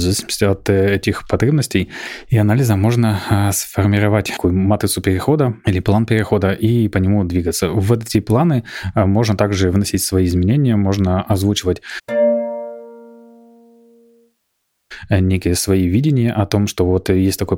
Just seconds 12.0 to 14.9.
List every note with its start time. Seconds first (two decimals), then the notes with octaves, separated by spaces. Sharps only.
12.08 A#3 D5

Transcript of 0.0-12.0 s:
зависимости от э, этих потребностей и анализа можно э, сформировать такую матрицу перехода или план перехода и по нему двигаться. В эти планы можно также вносить свои изменения, можно озвучивать